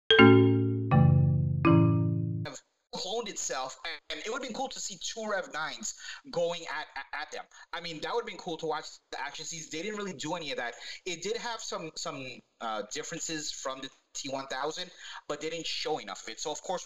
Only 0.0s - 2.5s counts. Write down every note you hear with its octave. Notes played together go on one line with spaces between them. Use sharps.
A4
A2 A3 C#4 F#4
F#2 C#3 E3 A3
A2 E3 C#4 E4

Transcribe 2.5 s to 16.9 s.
of cloned itself, and it would have been cool to see two Rev Nines going at, at at them. I mean, that would have been cool to watch the action scenes. They didn't really do any of that. It did have some some uh, differences from the T1000, but they didn't show enough of it. So of course